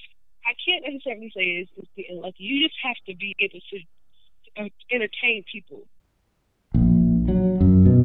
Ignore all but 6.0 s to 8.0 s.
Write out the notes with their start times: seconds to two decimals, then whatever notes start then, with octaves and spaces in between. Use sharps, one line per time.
6.74 A#1
7.28 F#3
7.61 F#2
7.86 B2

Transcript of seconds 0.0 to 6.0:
I can't necessarily say it's, it's getting lucky. You just have to be able to uh, entertain people.